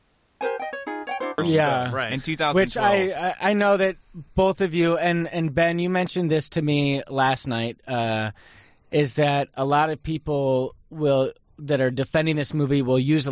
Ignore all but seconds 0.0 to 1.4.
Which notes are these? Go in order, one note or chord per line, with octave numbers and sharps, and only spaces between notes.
G4 A#4 C5 G#5
D#5 G5
C#5
D#4 F4 G#4
C#5 F#5 G5
D4 E4 F#4 C5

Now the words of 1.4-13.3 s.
worst Yeah. film, right? In 2012. Which I, I I know that both of you and and Ben, you mentioned this to me last night. Uh, is that a lot of people will that are defending this movie will use the